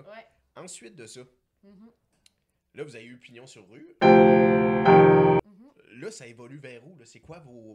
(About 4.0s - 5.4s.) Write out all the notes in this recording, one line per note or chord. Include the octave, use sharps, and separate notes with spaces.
D2 C3 F3 G5
F2 C3 D#3 G5